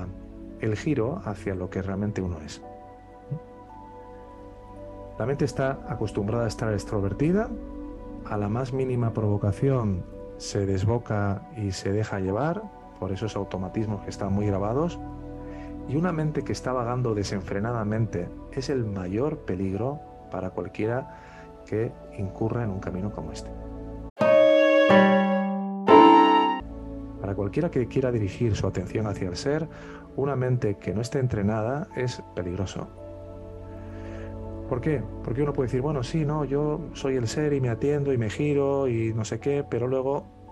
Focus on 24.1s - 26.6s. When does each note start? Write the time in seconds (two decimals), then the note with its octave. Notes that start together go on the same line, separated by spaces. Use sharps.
24.21 D#4 C#5
24.89 G3 D5
25.88 C4 D4 E4 A4 A#5